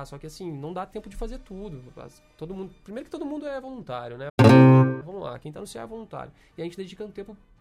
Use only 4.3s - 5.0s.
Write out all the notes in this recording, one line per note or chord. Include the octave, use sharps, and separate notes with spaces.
C3
A2
C3